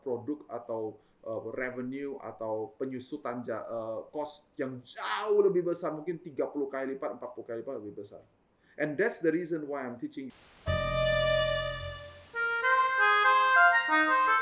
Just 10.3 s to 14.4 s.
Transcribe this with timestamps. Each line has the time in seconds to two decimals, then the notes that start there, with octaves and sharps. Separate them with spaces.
10.67 F1 D5 D#5
12.35 A#4
12.63 C5
13.00 G#4
13.24 C5
13.56 F5
13.73 A#5
13.90 D#4
14.09 C5
14.27 A4